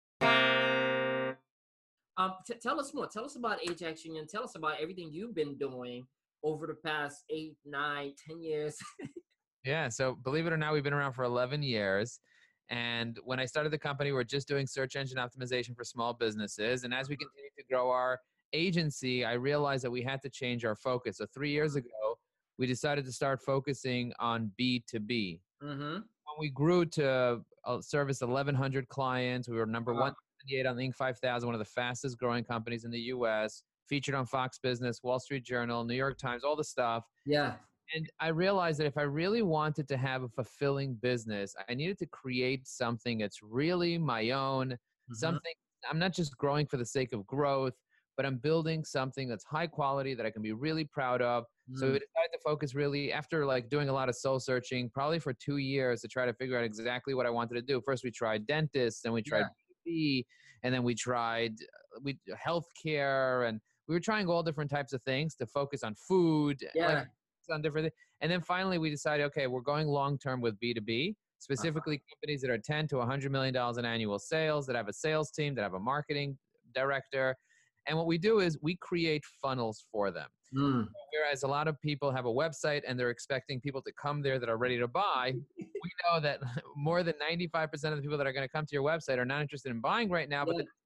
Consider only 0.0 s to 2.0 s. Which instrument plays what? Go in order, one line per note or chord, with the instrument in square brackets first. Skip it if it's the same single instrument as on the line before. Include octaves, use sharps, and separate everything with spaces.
[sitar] C3 A#3